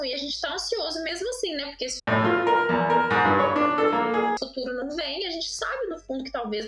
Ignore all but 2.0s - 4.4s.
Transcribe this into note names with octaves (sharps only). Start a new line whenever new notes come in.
A2
F4
A#4
E2
A#4
G#2
G2
C#5
D4
A4
A#3
G#4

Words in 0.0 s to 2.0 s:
E a gente tá ansioso mesmo assim, né? Porque esse